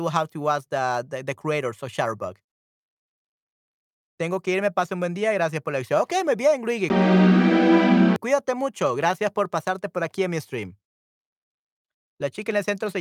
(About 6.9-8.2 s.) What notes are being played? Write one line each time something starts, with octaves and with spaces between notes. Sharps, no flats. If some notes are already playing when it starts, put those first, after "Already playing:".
Already playing: F#3 A#3 D#4 G4
G3 B3 E4 G4
F#3 A3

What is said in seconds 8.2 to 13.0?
cuídate mucho. Gracias por pasarte por aquí en mi stream. La chica en el centro se